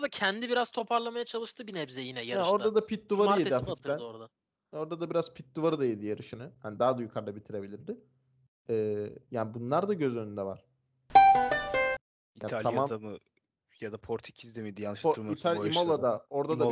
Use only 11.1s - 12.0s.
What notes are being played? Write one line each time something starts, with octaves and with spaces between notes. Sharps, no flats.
G5
B3
D5
C5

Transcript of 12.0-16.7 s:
Yani İtalya'da tamam, mı ya da Portekiz'de miydi yanlış hatırlamıyorsam. İtalya Imola'da orada Imola'da.